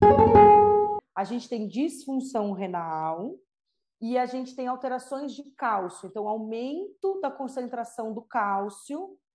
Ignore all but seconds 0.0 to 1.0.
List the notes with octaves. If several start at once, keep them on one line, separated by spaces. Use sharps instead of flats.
G#4
C#5
A4
A#4
G#4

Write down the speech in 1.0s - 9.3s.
A gente tem disfunção renal, e a gente tem alterações de cálcio, então aumento da concentração do cálcio